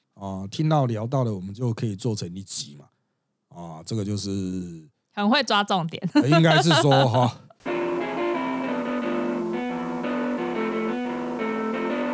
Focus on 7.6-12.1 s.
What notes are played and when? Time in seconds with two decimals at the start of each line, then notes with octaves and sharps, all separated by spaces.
7.66 F2 C3 E3 D4 F4
8.00 E4 G#4
8.17 D4 F4
8.34 F2 C3 E3 C4 E4
8.64 C4
8.68 B3 D4
8.85 B3 D4
9.02 A2 F3 B3 D4
9.53 B3
9.69 F2 E3
10.03 B3 D4
10.37 G#2 F3 B3
10.55 A3 C4
10.72 A3
10.88 B3
11.05 G#2 E3
11.39 A3 C4
11.73 G#2 F3 A3 C4
11.90 B3 D4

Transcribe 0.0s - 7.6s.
啊，听到聊到的，我们就可以做成一集嘛。啊，这个就是很会抓重点， 应该是说哈。